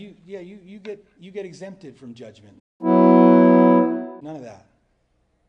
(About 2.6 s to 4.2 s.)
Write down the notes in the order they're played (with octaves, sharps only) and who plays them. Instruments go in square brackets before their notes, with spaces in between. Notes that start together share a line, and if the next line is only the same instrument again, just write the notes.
[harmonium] F#3 B3 E4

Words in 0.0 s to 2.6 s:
You, yeah, you, you, get, you get exempted from judgment.